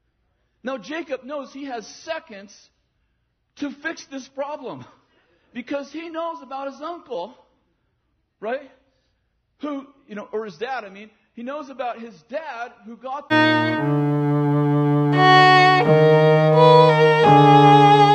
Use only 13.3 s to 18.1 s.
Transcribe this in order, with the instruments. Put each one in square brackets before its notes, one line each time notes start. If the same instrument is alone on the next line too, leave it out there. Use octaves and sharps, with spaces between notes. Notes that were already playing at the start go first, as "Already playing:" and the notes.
Already playing: [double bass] A#2 [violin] D#4
[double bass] D3
[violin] F#4
[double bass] D#3 [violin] A#4
[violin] B4
A#4
[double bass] D3 [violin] G#4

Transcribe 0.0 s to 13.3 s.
Now Jacob knows he has seconds to fix this problem because he knows about his uncle, right? Who, you know, or his dad, I mean, he knows about his dad who got